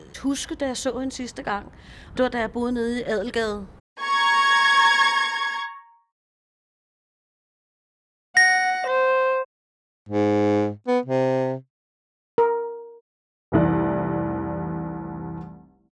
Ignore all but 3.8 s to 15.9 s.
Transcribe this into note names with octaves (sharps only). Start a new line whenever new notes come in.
A#5 C#6 G#6
F#5 A#6
C5
G#2
B3
C3
A#4
F1 C2 E3 D5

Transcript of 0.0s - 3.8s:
huske, da jeg så hende sidste gang, det var da jeg boede nede i Adelgade,